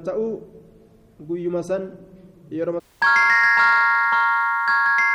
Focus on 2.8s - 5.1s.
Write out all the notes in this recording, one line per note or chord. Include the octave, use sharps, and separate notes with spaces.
A#5 C#6 F6 G#6
C7
A#6
G#6
A#5 C#6 F6
A#5 C#6 F6
A#5 C#6 F6 G#6
G#6
C7